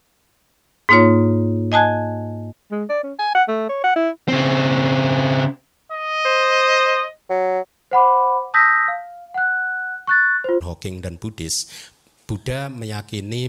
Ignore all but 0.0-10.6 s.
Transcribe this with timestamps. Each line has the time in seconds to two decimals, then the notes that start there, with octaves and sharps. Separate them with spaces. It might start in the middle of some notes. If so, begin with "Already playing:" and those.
0.89 G#2 A#3 D#4 F4 C#5
1.72 D#5 G#5 A5 F#6 G#6
2.71 G#3
2.89 D5
3.04 C#4
3.19 G#5
3.35 F#5
3.49 A3
3.69 C#5
3.84 F#5
3.96 E4
4.28 C#3 C4
5.92 D#5
6.25 C5
7.30 F#3
7.91 C5 F#5 B5 D6
8.54 A5 D#6 E6 G6 A#6 B6
8.88 F5
9.34 F#5 F#6
10.07 C#6 F#6 A6
10.44 F4 C5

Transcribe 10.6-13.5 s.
Hawking dan Buddhis, Buddha meyakini